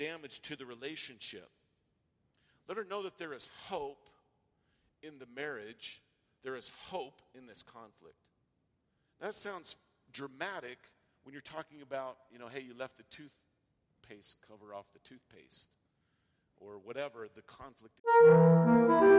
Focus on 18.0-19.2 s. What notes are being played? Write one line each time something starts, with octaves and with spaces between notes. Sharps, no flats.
A#4
E3
A#3
E4
G4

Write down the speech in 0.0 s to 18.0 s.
damage to the relationship. Let her know that there is hope in the marriage, there is hope in this conflict. Now, That sounds dramatic when you're talking about, you know, hey, you left the cover off the toothpaste or whatever the conflict